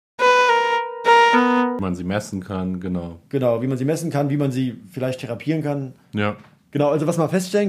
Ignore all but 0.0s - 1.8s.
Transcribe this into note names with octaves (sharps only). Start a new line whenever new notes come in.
B4
A#4
A#4
B3